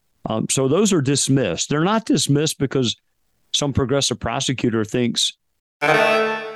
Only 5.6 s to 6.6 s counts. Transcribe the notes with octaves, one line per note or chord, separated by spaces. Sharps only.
D3
D#3
A3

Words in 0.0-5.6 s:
Um, so those are dismissed. They're not dismissed because some progressive prosecutor thinks